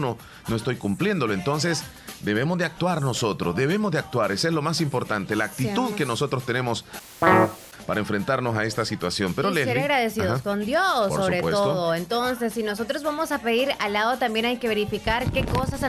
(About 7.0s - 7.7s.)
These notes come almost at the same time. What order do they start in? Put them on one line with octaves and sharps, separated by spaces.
E3 F#3 A2